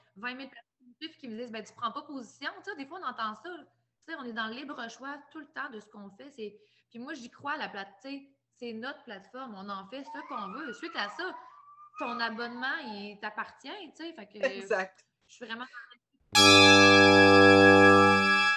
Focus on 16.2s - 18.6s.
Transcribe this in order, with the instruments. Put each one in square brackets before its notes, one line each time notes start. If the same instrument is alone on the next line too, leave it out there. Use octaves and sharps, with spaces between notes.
[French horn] G2 [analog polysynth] G#5 D6 E6